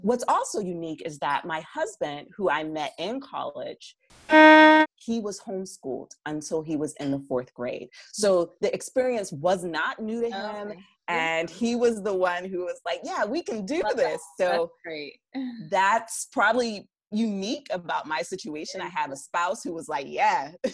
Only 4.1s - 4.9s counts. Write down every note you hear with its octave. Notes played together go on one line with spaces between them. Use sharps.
D#4